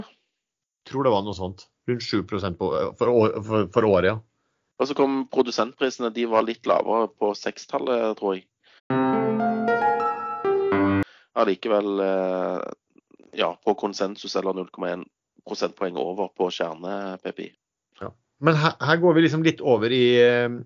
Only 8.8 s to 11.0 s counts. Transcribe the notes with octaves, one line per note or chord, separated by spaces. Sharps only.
C3
A3
F5
A#4
G#5
E6
G4
G2